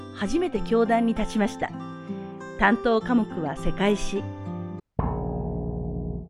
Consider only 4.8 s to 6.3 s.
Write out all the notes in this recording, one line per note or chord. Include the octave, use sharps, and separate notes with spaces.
E1 A#1 C#3